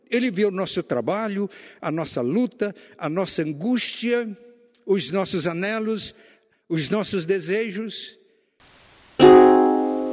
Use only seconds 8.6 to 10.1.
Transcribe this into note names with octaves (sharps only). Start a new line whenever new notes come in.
C4 D#4 F#4 G#4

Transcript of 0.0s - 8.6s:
Ele vê o nosso trabalho, a nossa luta, a nossa angústia, os nossos anelos, os nossos desejos.